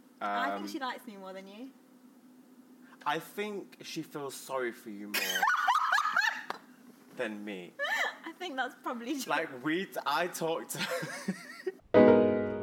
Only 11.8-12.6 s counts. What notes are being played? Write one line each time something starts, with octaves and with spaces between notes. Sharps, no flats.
B2 G#3 B3 D#4 B4
A#4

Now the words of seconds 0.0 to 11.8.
Um, I think she likes me more than you. I think she feels sorry for you more than me. I think that's probably true. Like we, I talked.